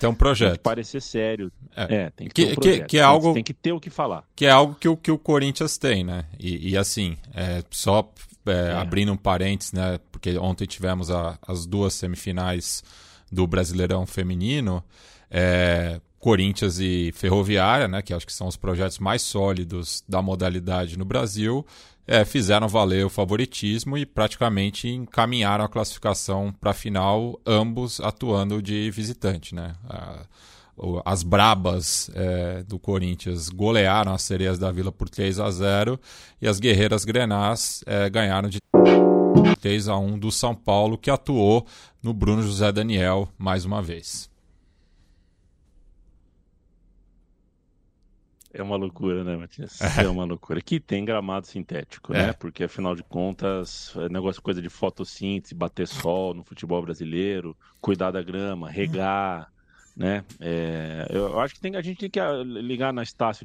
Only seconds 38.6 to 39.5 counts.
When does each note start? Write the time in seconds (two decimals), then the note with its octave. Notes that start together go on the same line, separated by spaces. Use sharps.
38.74 F#3 D4 F4 G#4 B4
39.35 F3 G#3